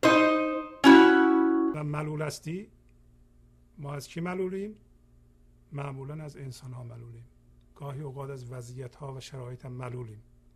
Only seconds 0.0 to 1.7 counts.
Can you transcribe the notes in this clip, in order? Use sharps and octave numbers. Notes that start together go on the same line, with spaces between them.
D#4 C5
C#4 E4 F#4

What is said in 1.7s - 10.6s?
من ملول هستی ما از کی ملولیم؟ معمولا از انسان ها ملولیم. گاهی اوقات از وضعیت ها و شرایط هم ملولیم